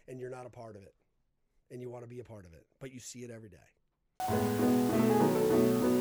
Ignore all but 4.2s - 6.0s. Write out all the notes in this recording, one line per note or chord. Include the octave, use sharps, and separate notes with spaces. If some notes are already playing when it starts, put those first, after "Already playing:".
Already playing: F#5
A2 G#3 B3
B2 G#3 B3
B2 A3
A4
G#4
D#3 F#3 B3
A4
B2 F#3 A3
B2 F#3 B3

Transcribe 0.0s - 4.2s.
and you're not a part of it, and you want to be a part of it, but you see it every day.